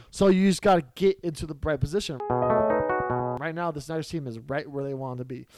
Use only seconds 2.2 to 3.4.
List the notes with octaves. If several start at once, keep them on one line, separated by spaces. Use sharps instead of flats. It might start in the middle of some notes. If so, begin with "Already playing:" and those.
Already playing: G#4
B2
D#5
A3
C#5
D#4 B4
F#4
B2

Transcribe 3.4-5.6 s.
Right now, this Niners team is right where they want to be.